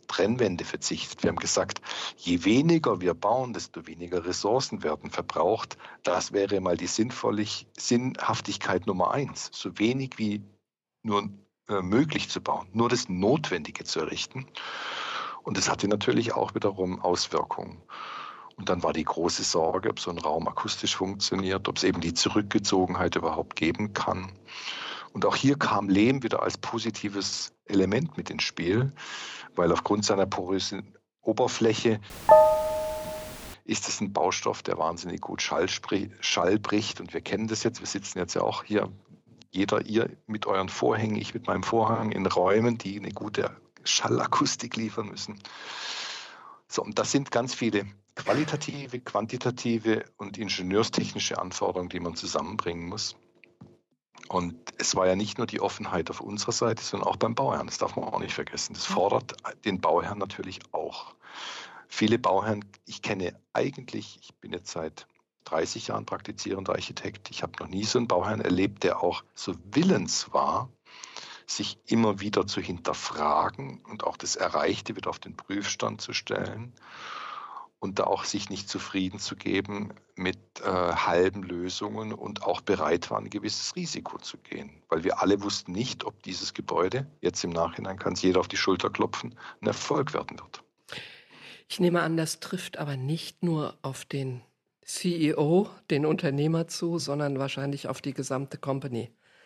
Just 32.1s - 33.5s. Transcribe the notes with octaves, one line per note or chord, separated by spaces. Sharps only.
D#5 A5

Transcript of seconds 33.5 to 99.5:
ist es ein Baustoff, der wahnsinnig gut Schall, Schall bricht. Und wir kennen das jetzt. Wir sitzen jetzt ja auch hier, jeder ihr mit euren Vorhängen, ich mit meinem Vorhang in Räumen, die eine gute Schallakustik liefern müssen. So, und das sind ganz viele qualitative, quantitative und ingenieurstechnische Anforderungen, die man zusammenbringen muss. Und es war ja nicht nur die Offenheit auf unserer Seite, sondern auch beim Bauherrn. Das darf man auch nicht vergessen. Das fordert den Bauherrn natürlich auch. Viele Bauherren, ich kenne eigentlich, ich bin jetzt seit 30 Jahren praktizierender Architekt, ich habe noch nie so einen Bauherrn erlebt, der auch so willens war, sich immer wieder zu hinterfragen und auch das Erreichte wieder auf den Prüfstand zu stellen und da auch sich nicht zufrieden zu geben mit äh, halben Lösungen und auch bereit war, ein gewisses Risiko zu gehen. Weil wir alle wussten nicht, ob dieses Gebäude, jetzt im Nachhinein kann es jeder auf die Schulter klopfen, ein Erfolg werden wird. Ich nehme an, das trifft aber nicht nur auf den CEO, den Unternehmer zu, sondern wahrscheinlich auf die gesamte Company